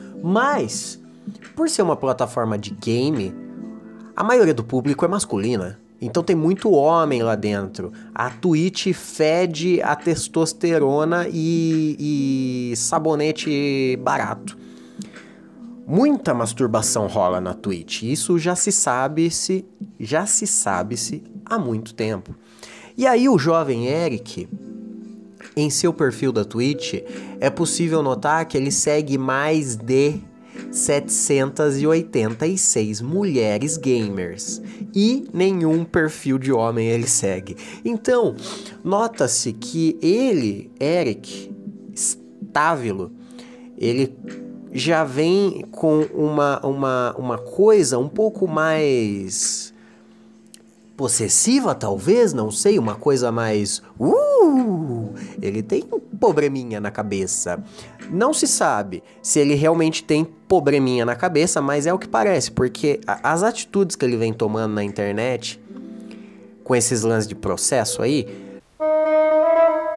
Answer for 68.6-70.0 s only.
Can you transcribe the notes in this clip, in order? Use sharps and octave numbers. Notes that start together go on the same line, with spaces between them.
D#4
D#4
D#4
E4
E4
D#4